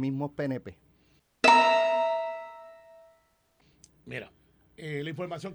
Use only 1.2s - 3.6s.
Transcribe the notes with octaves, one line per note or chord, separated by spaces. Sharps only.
E5 A#5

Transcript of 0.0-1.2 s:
mismos PNP.